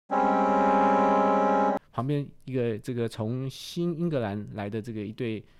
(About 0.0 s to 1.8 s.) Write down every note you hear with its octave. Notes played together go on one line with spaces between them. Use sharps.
G3 G#3 C4 C#4